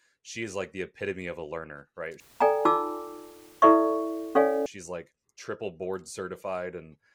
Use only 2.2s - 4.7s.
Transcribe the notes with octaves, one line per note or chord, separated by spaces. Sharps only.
A4 D5 G5 G#5 A#5
D#4 F4 A5 D6 E6
E4 A4 B4 D5 E5 C#6
C#4 A4 C#5 D5 F5 G#5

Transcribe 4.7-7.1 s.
She's like triple board certified and